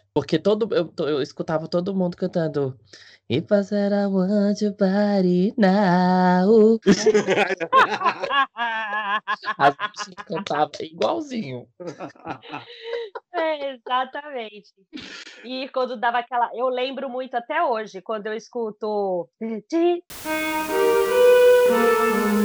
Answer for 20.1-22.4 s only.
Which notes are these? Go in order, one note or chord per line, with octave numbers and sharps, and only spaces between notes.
D#4
G4 A#4
B4
A#3 A4
G#3